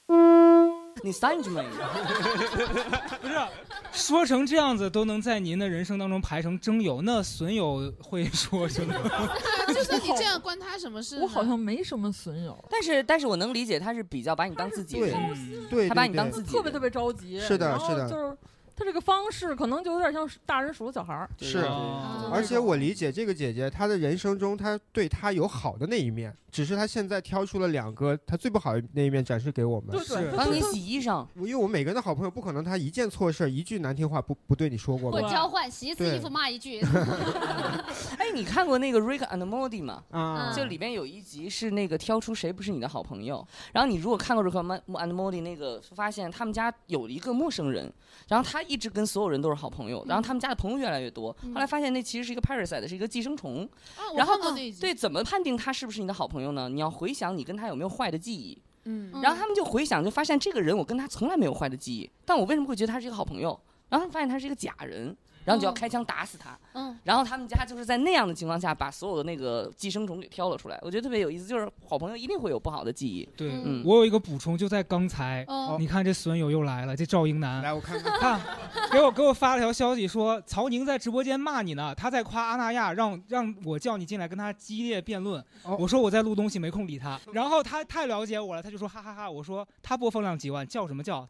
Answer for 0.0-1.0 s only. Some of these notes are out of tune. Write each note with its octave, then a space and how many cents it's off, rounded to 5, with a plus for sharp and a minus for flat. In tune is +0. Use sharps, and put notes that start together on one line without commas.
E4 +35